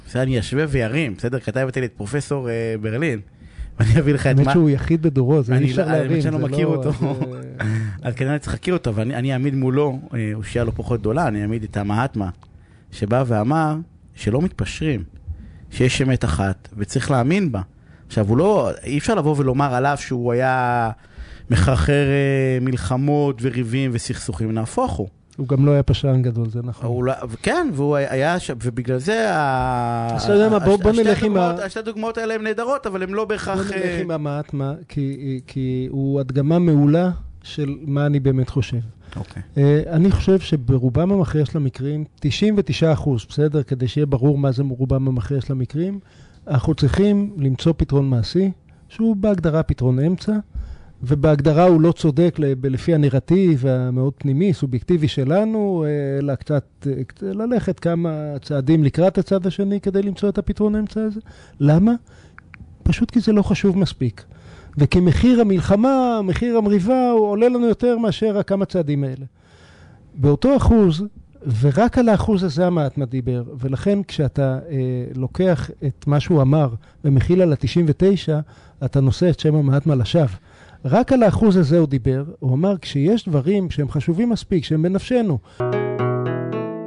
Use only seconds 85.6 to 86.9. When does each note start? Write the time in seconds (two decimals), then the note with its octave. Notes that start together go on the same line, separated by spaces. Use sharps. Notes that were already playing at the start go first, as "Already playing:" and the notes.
Already playing: B2 D#4
85.72 G#3
85.99 B2
86.26 E3
86.52 A3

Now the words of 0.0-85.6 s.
אני אשווה וירים, בסדר? הבאת לי את פרופסור אה, ברלין, ואני אביא לך את האמת מה... שהוא יחיד בדורו, זה אי אפשר לא- האמת להבין. שאני לא מכיר אותו. זה- אז כנראה צריך להכיר אותו, אבל אני- אני אעמיד מולו אה, אושייה לא פחות גדולה, אני אעמיד את המהטמה, שבא ואמר שלא מתפשרים, שיש אמת אחת וצריך להאמין בה. עכשיו, הוא לא, אי אפשר לבוא ולומר עליו שהוא היה מחרחר אה, מלחמות וריבים וסכסוכים, נהפוך הוא. הוא גם לא היה פשרן גדול, זה נכון. לא, כן, והוא היה שם, ובגלל זה אז אתה יודע מה, בוא- בוא נלך עם ה- השתי הדוגמאות האלה הן נהדרות, אבל הן לא בוא בהכרח... נלך אה, עם המעטמה, כי, כי הוא הדגמה מעולה של מה אני באמת חושב. אוקיי. Uh, אני חושב שברובם המכריע של המקרים, 99 אחוז, בסדר? כדי שיהיה ברור מה זה רובם המכריע של המקרים, אנחנו צריכים למצוא פתרון מעשי, שהוא בהגדרה פתרון אמצע, ובהגדרה הוא לא צודק לפי הנרטיב המאוד פנימי, סובייקטיבי שלנו, אלא קצת אה, ללכת כמה צעדים לקראת הצד השני כדי למצוא את הפתרון האמצע הזה. למה? פשוט כי זה לא חשוב מספיק. וכי מחיר המלחמה, מחיר המריבה, הוא עולה לנו יותר מאשר הכמה צעדים האלה. באותו אחוז, ורק על האחוז הזה המעטמה דיבר, ולכן כשאתה אה, לוקח את מה שהוא אמר ומכיל על ה-99, אתה נושא את שם המעטמה לשווא. רק על האחוז הזה הוא דיבר, הוא אמר כשיש דברים שהם חשובים מספיק, שהם בנפשנו,